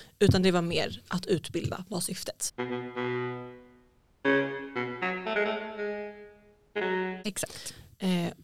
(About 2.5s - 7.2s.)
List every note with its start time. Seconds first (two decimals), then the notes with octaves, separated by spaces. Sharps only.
2.58 B2
2.71 B2
2.96 B2
4.25 C#3
4.76 B2
5.02 F#3
5.26 A3
5.36 G#3
5.45 A3
5.78 G#3
6.76 G#3
6.81 F#3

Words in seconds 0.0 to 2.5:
Utan det var mer att utbilda var syftet.